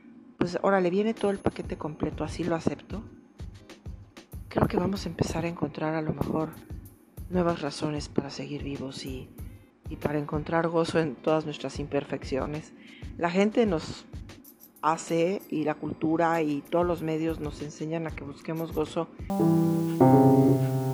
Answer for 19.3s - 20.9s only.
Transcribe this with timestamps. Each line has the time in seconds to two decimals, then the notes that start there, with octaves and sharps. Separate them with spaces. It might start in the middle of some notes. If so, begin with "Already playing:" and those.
Already playing: G3
19.39 E3
20.00 C3
20.12 C#3
20.48 C3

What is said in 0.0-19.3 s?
pues ahora le viene todo el paquete completo, así lo acepto, creo que vamos a empezar a encontrar a lo mejor nuevas razones para seguir vivos y y para encontrar gozo en todas nuestras imperfecciones. La gente nos hace y la cultura y todos los medios nos enseñan a que busquemos gozo